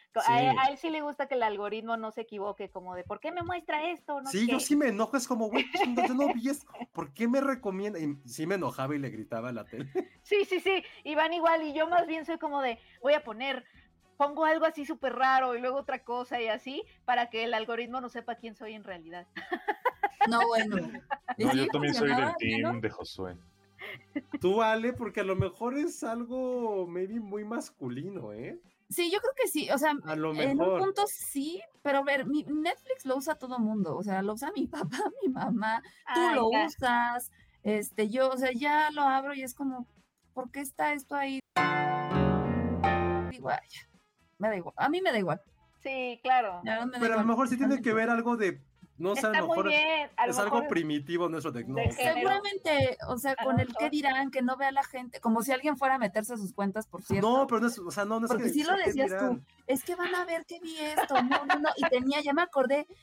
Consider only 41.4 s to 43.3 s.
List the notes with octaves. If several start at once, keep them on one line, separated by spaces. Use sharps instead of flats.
D3 F3 B3 F#5 A5 C6
D#2 C#3 F#3 D4 D#4
F2 A#3 B3
A3 F4 D5 D#5 G5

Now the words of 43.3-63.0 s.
Digo, ay, ya, me da igual. A mí me da igual. Sí, claro. Pero a lo mejor sí tiene que ver algo de, no sé, a Está lo muy mejor bien. A lo es algo primitivo nuestro género. Seguramente, o sea, con el que dirán, que no vea la gente, como si alguien fuera a meterse a sus cuentas, por cierto. No, pero no es, o sea, no, no es Porque que sí lo ¿qué decías tú. Es que van a ver que vi esto. No, no, no. Y tenía, ya me acordé,